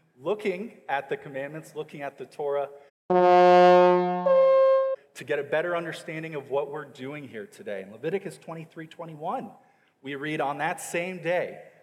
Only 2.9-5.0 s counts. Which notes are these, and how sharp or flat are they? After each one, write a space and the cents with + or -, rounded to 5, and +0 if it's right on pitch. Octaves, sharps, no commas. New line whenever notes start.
F3 +45
C5 +30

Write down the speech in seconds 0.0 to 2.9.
looking at the commandments, looking at the Torah